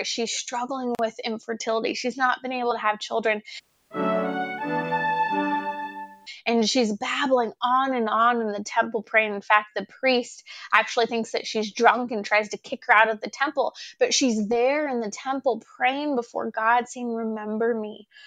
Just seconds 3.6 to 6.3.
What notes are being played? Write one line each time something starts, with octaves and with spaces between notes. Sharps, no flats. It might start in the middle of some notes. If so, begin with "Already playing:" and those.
D3 F#3 A3 C#4 E5
F#5
E3 B3 D4 A5
G3 D4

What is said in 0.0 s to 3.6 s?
she's struggling with infertility. She's not been able to have children